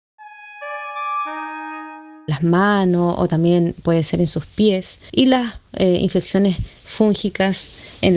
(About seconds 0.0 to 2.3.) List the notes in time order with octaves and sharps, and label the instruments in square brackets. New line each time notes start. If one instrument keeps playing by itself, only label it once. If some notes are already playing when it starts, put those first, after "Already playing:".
[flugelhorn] G#5
[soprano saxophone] D5
D6
D#4